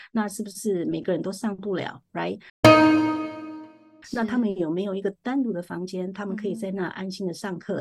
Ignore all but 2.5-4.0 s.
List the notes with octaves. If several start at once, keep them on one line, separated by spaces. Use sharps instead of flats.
D#4